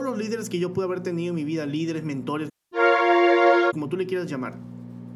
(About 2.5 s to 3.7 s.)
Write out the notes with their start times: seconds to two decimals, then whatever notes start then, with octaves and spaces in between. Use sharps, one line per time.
2.71 F4 A#4 C#5 F5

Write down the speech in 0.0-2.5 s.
los líderes que yo pude haber tenido en mi vida, líderes, mentores,